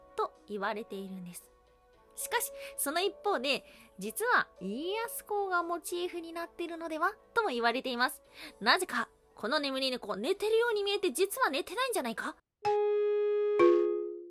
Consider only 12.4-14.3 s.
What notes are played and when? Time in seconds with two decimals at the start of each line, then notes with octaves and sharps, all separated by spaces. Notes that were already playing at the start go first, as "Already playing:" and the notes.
12.65 G#4 G#5
13.59 F4 B4